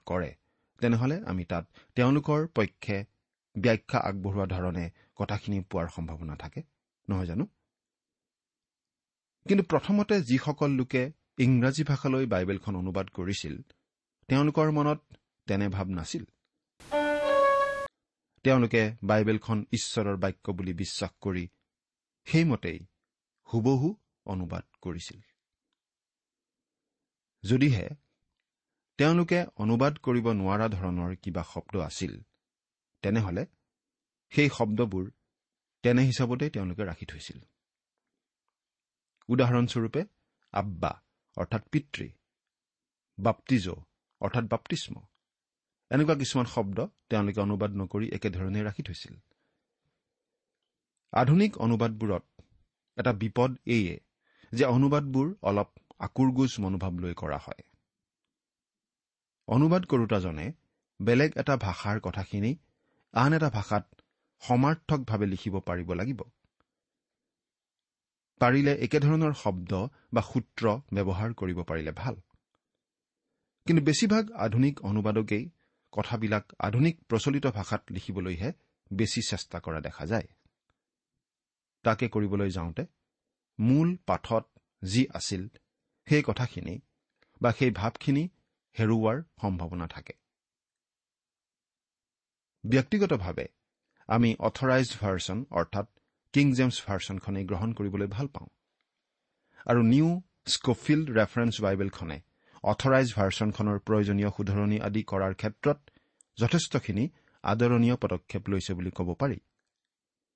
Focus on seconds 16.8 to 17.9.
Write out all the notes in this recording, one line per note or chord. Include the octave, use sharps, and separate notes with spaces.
D4
C#5